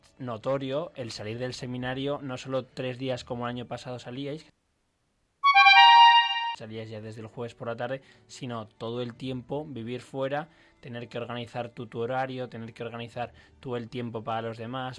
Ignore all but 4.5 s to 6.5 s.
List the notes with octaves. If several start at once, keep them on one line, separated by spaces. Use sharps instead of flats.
C#6
G5
G5
A#5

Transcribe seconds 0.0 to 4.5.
notorio el salir del seminario, no solo tres días como el año pasado salíais, que